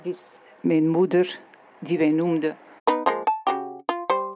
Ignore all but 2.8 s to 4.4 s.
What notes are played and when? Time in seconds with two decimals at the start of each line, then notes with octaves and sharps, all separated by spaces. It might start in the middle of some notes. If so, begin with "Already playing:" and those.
2.87 B3 D#4 B4
3.06 F3 G#3 A#3
3.27 A5
3.47 C#3 F#4 G4
3.89 F4
4.10 G3 C5